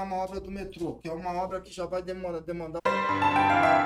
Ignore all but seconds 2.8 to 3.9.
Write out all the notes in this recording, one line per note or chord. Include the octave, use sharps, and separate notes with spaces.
G3 C5
G2
A5
G2 G5
E3 F5
E5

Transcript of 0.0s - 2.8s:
uma obra do metrô, que é uma obra que já vai demandar,